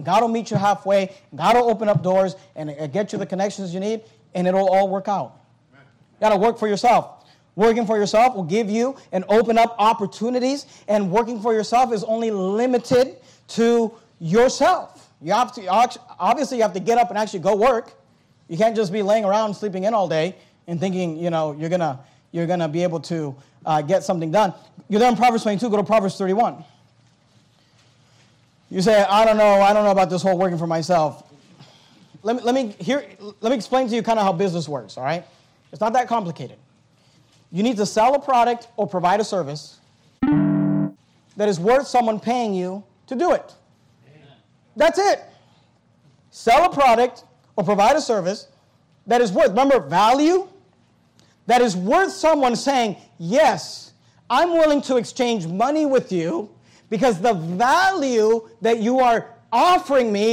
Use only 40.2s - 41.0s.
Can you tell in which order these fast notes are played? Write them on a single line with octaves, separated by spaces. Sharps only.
C4 D4 D#3 G3